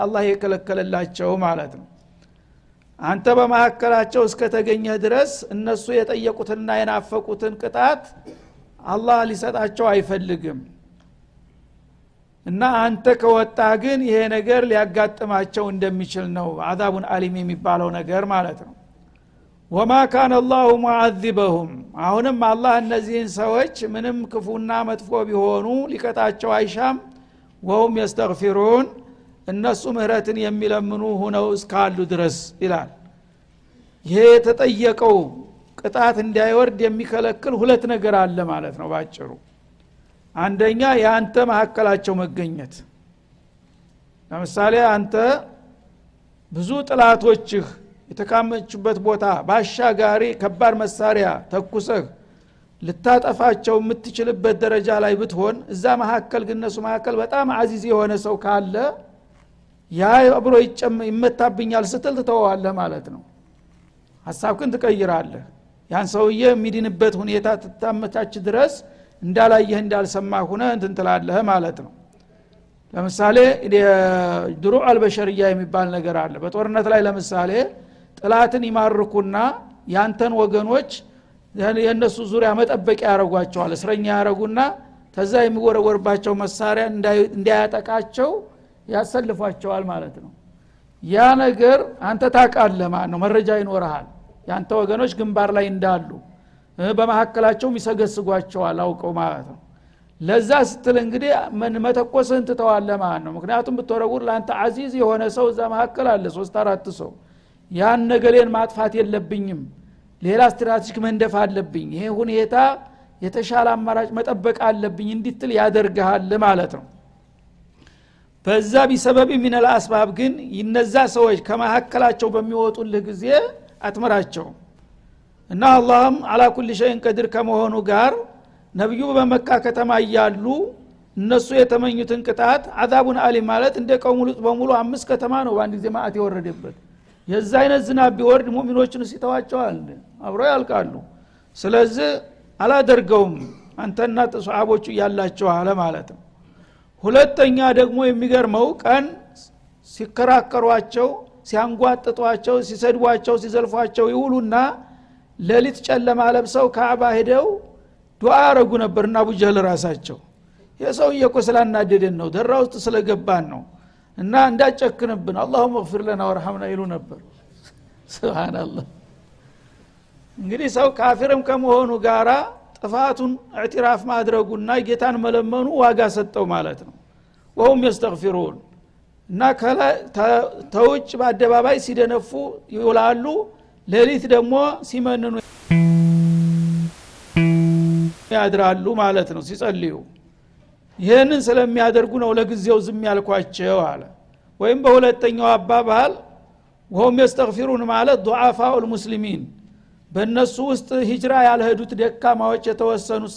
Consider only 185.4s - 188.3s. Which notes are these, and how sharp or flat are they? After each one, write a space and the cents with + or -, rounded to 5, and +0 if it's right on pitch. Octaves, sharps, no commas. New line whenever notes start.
E3 +20
E3 +5